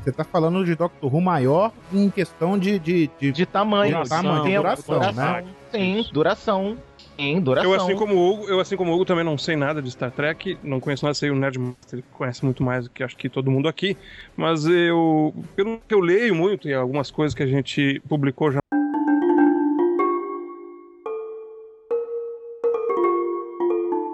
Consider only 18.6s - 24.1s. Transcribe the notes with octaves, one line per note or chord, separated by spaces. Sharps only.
D4
D#4
D4
F4
D#4
D4
D#4
F4
G4
A4
A#4
A#4
A4
G4
F4
G4
F4
A4
D#4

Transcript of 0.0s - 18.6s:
Você tá falando de Doctor Who maior em questão de. de, de... De tamanho, Duração, tamanho, tempo, duração, né? Sim, duração. Sim, duração. Eu assim como o Hugo, eu assim como Hugo também não sei nada de Star Trek, não conheço nada, sei o Nerd Master, conhece muito mais do que acho que todo mundo aqui, mas eu, pelo que eu leio muito e algumas coisas que a gente publicou já